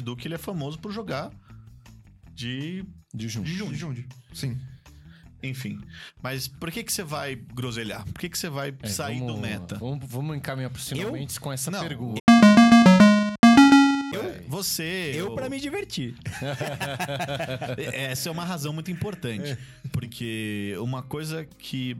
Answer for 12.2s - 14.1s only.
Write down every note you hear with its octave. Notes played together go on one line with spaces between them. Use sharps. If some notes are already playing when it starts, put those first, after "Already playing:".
A#3
G#3
A#3
A#3
F#3
G#3
A#3
C#4
C#4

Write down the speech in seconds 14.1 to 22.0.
eu, você... Eu, pra me divertir. Essa é uma razão muito importante. Porque uma coisa que.